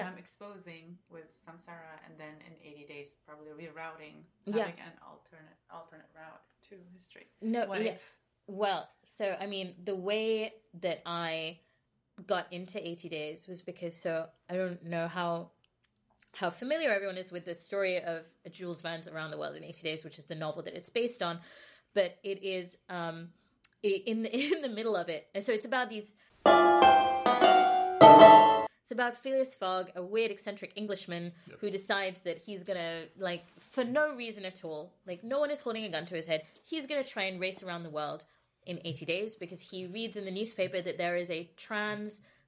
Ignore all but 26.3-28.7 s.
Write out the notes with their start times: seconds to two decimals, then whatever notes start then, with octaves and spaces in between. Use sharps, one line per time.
26.46 F4 D5 E5 G#5
26.82 C5 G5
27.26 B3
27.41 F#4 F5
28.01 D#3 D4 A4 D#5 E5
28.19 A4 C#5 E5 A5 C6